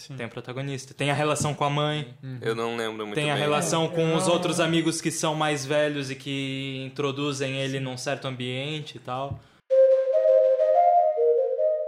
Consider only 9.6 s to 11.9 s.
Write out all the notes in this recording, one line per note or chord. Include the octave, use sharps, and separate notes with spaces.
C5
C5
D#5
C5
C5
D#5
F5
D#5
A#4
C5
D#5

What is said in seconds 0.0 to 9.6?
Tem um protagonista. Tem a relação com a mãe. Eu não lembro muito Tem a bem. relação com Eu os não- outros amigos que são mais velhos e que introduzem ele num certo ambiente e tal.